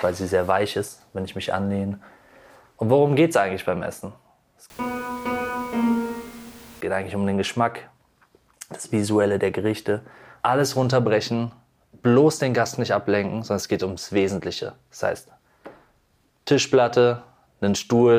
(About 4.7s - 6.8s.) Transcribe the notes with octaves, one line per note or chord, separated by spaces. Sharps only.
B3
B3
A#3